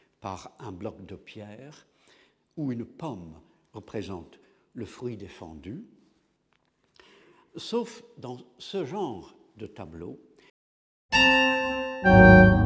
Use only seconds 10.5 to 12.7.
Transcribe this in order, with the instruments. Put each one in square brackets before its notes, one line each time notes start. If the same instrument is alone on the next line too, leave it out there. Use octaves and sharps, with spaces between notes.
[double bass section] C4 [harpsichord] A5 A#5
[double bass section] G#1 D#2 A2 [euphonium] F#3 [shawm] G5